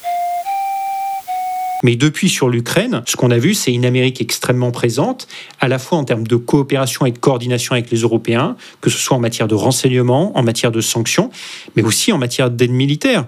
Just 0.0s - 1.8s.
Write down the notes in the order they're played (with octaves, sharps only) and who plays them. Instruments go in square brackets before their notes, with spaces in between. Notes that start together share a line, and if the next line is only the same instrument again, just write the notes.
[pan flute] F5
G5
F#5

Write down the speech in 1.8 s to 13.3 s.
Mais depuis sur l'Ukraine, ce qu'on a vu, c'est une Amérique extrêmement présente, à la fois en termes de coopération et de coordination avec les Européens, que ce soit en matière de renseignement, en matière de sanctions, mais aussi en matière d'aide militaire.